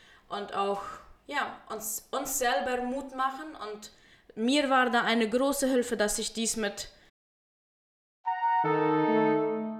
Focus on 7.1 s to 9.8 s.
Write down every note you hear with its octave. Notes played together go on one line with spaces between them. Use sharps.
F#5 A#5
D#3 D#4 A4
A3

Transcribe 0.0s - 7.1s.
und auch ja, uns, uns selber Mut machen. Und mir war da eine große Hilfe, dass ich dies mit